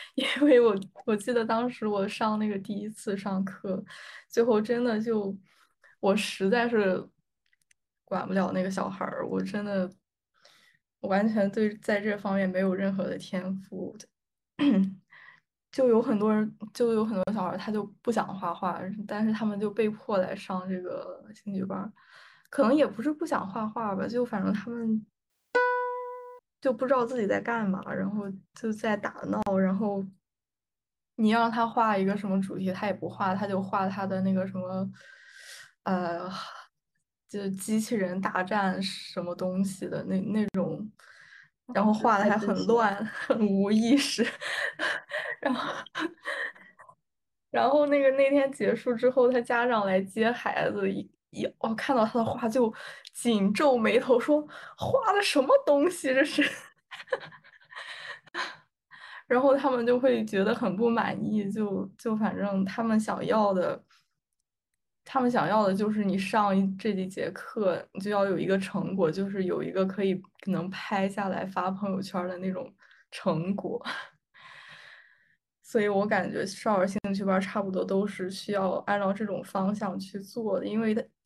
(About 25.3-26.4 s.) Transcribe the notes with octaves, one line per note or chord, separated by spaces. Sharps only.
B4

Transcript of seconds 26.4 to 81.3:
就不知道自己在干嘛，然后就在打闹，然后你让他画一个什么主题，他也不画，他就画他的那个什么，呃，就机器人大战什么东西的那那种，然后画的还很乱，很无意识，然后然后那个那天结束之后，他家长来接孩子一。一我看到他的画就紧皱眉头，说画的什么东西这是，然后他们就会觉得很不满意，就就反正他们想要的，他们想要的就是你上这几节课就要有一个成果，就是有一个可以能拍下来发朋友圈的那种成果。所以我感觉少儿兴趣班差不多都是需要按照这种方向去做的，因为他。